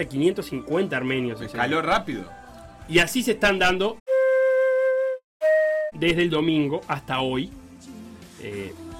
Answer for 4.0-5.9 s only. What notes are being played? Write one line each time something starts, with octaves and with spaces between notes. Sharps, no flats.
C5
D#5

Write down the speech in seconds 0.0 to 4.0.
550 armenios. Escaló rápido. y así se están dando